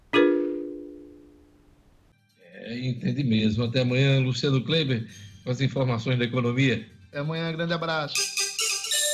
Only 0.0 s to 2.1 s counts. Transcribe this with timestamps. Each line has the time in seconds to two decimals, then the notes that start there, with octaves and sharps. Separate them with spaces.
0.13 D4 F4 G#4 A#4 B4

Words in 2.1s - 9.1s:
É, entende mesmo. Até amanhã, Luciano Kleiber, com as informações da economia. Até amanhã, grande abraço.